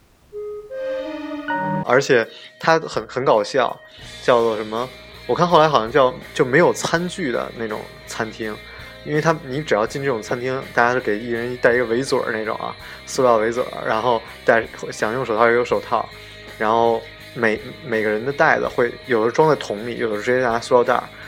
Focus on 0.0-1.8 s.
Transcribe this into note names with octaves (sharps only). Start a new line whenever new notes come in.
G#4
D4 C5 D#5
D#4
G2 D#3 G3 C#5 A#5 F#6